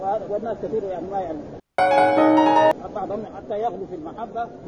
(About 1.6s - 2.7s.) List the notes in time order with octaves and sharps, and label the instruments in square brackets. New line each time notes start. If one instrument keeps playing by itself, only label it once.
[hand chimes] C#5 [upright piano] F#5
[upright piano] G#5
F#5
[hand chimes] D#4 [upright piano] D#5
[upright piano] A#5
G#5
[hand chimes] D#5 [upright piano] A#5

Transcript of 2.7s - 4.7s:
بعضهم حتى يغلو في المحبة.